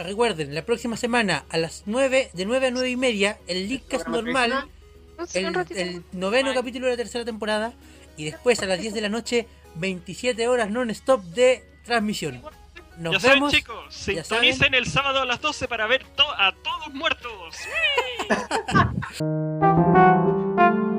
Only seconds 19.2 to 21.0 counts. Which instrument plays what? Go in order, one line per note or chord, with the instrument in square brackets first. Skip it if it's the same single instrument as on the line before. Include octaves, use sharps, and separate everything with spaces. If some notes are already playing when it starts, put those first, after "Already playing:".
Already playing: [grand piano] D#3
[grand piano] E3 [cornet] G4
[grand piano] F3
G3
[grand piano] F#3 [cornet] F#4
[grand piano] G3
[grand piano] A3 [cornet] F4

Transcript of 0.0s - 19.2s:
Recuerden, la próxima semana a las 9, de 9 a 9 y media, el programa normal, tradicional. no sé, el, un ratito. el noveno capítulo de la tercera temporada. Y después a las 10 de la noche, 27 horas non-stop de transmisión. Nos ya saben, vemos. chicos, sintonicen el sábado a las 12 para ver to- a todos muertos.